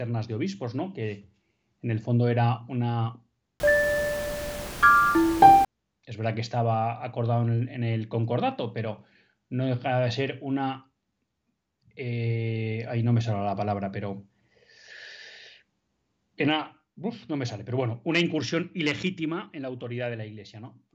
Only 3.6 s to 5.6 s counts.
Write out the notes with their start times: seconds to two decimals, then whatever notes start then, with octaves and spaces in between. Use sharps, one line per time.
3.63 D5 A6
4.83 D6 F6 G#6
5.15 E4
5.42 G5